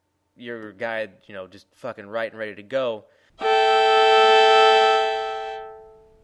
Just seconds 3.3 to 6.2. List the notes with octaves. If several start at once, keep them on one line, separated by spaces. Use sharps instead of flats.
A4 E5 G5